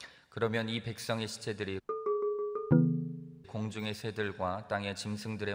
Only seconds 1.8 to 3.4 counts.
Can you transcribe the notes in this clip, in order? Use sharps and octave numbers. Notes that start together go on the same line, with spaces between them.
A4
G#4
G#4
G#4
A4
C#3 E3 B3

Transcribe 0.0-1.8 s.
그러면 이 백성의 시체들이